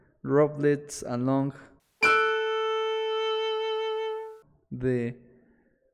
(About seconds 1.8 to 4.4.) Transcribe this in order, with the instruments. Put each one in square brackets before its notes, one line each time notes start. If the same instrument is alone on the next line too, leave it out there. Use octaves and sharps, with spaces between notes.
[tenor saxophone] A4 [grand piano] E6 F#6 D7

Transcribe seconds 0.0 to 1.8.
droplets along